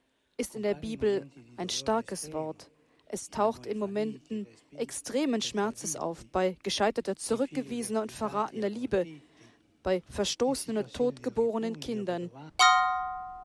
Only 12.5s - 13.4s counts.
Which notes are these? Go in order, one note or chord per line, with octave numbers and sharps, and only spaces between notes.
F#5 C6 D#6 F6 A#6